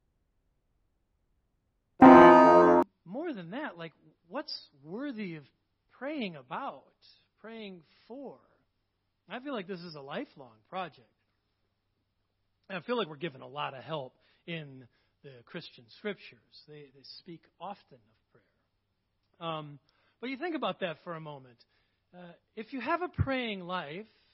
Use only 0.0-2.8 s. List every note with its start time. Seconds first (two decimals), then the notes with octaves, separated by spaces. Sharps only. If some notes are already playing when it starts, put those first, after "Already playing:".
2.02 E3 F3 C4 D#4
2.42 F2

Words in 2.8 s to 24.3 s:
more than that, like what's worthy of praying about, praying for. I feel like this is a lifelong project. And I feel like we're given a lot of help in the Christian scriptures. They, they speak often of prayer. Um, but you think about that for a moment. Uh, if you have a praying life,